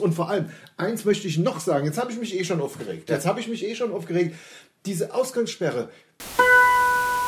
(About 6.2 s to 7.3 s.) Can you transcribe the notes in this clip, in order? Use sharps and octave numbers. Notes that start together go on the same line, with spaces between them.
B4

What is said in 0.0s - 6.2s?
Und vor allem, eins möchte ich noch sagen, jetzt habe ich mich eh schon aufgeregt. Jetzt habe ich mich eh schon aufgeregt. Diese Ausgangssperre,